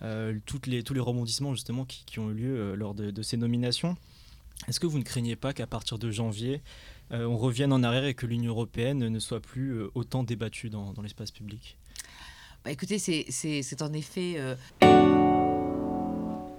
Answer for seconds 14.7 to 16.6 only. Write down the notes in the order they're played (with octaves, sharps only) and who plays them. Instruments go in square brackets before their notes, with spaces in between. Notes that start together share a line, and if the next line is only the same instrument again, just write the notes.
[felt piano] F2 A2 D3 [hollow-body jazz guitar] D4 [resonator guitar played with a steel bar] F#4 [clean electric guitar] C#5 F#5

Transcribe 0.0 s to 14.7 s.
tous les rebondissements justement qui, ont eu lieu lors de, ces nominations. Est-ce que vous ne craignez pas qu'à partir de janvier, on revienne en arrière et que l'Union européenne ne soit plus autant débattue dans l'espace public? Bah, écoutez, c'est en effet euh,